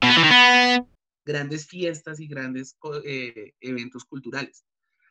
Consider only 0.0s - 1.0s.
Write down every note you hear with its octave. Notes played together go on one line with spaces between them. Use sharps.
B2
B3
E3
D#3
B3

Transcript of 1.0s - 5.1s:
grandes fiestas y grandes eh, eventos culturales.